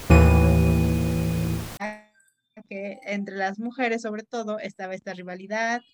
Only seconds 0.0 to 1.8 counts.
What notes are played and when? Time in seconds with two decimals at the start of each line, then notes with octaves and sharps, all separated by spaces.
0.10 D#2 A2 E3 D#7